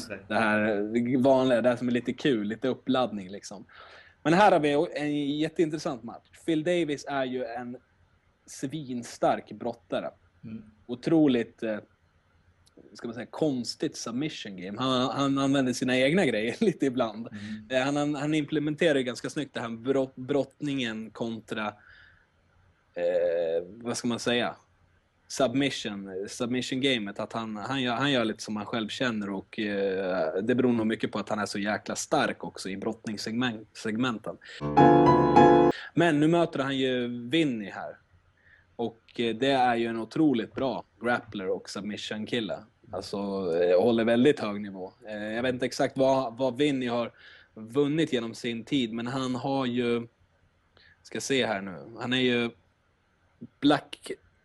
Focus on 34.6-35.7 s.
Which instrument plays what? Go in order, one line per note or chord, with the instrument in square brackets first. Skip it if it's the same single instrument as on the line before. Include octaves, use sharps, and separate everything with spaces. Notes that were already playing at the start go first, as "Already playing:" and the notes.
Already playing: [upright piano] D2
D3 F3 B3 F4 G#5
D2 B5
D3 F3 B3 F4 G#5